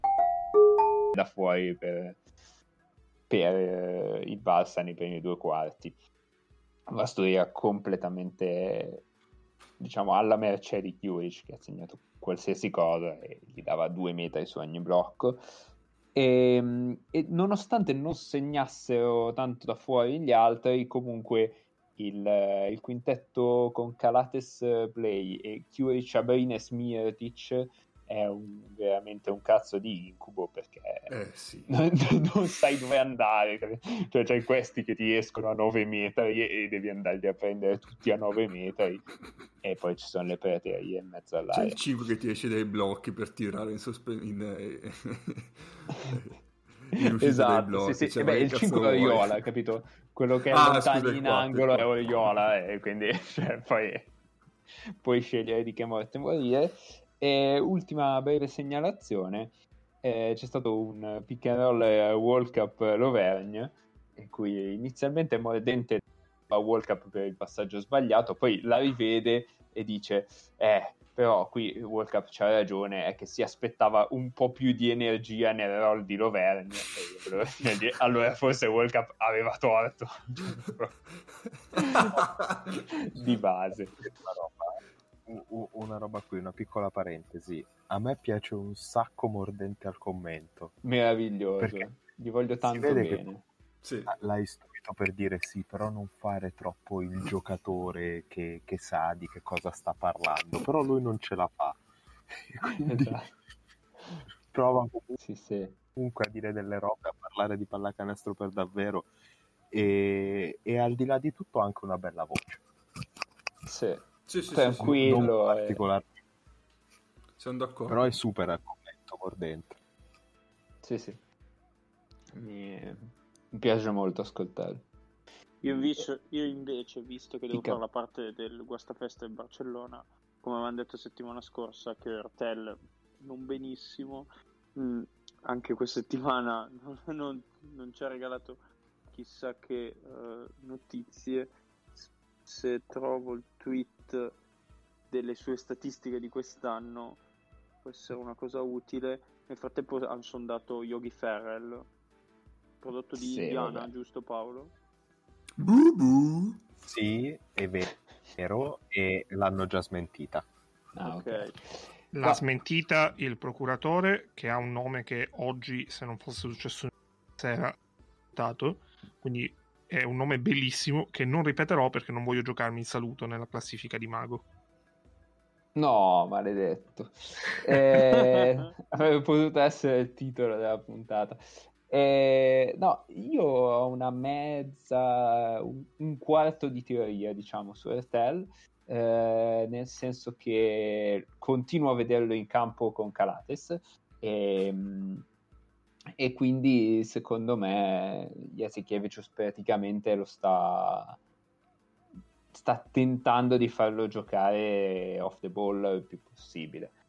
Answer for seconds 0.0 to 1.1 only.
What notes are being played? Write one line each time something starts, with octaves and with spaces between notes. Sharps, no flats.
G5
F5
G#4
A5